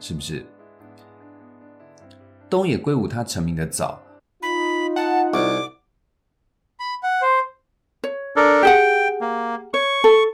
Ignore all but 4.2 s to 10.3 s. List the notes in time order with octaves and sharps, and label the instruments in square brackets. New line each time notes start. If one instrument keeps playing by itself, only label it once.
[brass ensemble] D#4 F4 [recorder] B5
[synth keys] F#5 [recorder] A5
[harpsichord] C2 [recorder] D6
[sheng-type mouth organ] B5
F#5
C5
[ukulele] C#5
[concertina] D4 A4 A#4
[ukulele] G4 G#4 F#5 [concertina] G5
[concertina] A#3
[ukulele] C#5 [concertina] C#6
[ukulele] A4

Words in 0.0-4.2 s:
是不是？东野圭吾他成名的早，